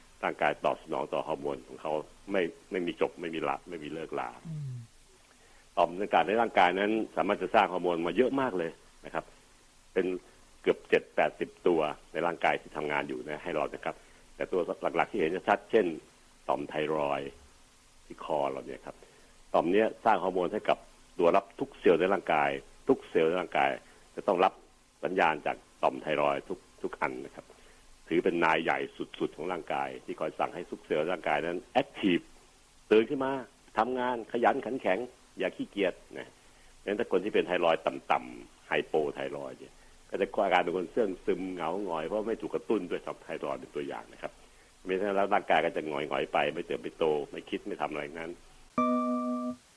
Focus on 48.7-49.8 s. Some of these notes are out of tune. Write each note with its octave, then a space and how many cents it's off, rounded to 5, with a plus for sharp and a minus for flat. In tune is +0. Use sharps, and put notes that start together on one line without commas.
B3 +0 D#5 +0 D6 +0